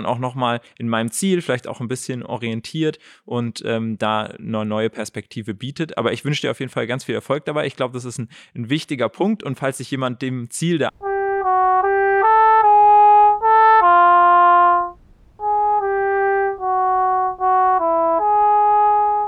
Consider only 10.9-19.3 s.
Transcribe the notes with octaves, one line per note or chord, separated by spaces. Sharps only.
G4
F#4
G4
A4
G#4
A4
F4
G#4
G4
F#4
F#4
E4
G#4